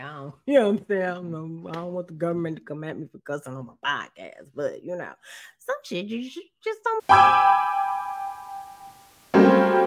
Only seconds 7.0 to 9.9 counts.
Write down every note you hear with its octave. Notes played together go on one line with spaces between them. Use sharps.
G5 G#5 B5 D6 E6 G#6
F#3 G3 A3 A#3 C4 C#4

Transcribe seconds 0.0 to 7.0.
I don't, you know what I'm saying? I don't, know, I don't want the government to come at me for cussing on my podcast, but you know, some shit just, just don't